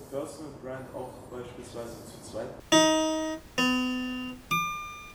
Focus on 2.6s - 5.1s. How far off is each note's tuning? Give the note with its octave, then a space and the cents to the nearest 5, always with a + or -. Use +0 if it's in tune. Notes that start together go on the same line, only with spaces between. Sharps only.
D#4 +20
B3 +40
D6 +35